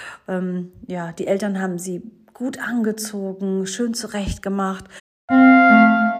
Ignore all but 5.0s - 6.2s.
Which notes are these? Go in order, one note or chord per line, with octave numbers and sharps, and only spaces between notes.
C4 F5
A3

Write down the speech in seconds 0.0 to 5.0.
Ähm, ja, die Eltern haben sie gut angezogen, schön zurechtgemacht,